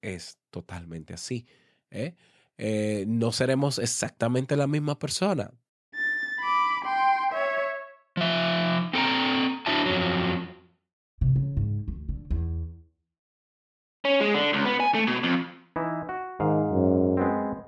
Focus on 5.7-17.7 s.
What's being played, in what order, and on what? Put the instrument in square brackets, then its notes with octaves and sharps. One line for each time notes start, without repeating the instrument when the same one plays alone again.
[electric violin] A6
B5 D6
G5 C6
C#5 E5
[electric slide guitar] F3 E5
C4 A4 G5 A#5
D4 E4 F#4 E5 A5
F2 F#3
[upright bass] C3
C#3
G#2
D2
D3
E2
[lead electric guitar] C#4
G#3
D3
C#2
B3
G#5
A3
B2
F2
[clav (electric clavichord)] E3 D#4 E4
F#4
[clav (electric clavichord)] G#2 F5 [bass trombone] D#3
[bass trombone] F#2
[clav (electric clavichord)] G#3 B3 C4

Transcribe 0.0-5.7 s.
Es totalmente así. ¿eh? Eh, no seremos exactamente la misma persona.